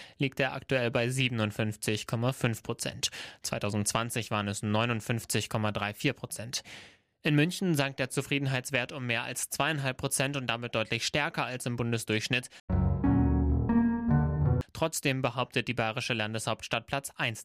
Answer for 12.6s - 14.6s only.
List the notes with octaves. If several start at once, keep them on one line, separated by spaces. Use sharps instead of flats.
C#2 F#2
D2 A#2 F#3 C#4
D#1
A#3
D#2 D3
F2 B2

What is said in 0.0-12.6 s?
liegt er aktuell bei 57,5 Prozent. 2020 waren es 59,34 Prozent. In München sank der Zufriedenheitswert um mehr als zweieinhalb Prozent und damit deutlich stärker als im Bundesdurchschnitt.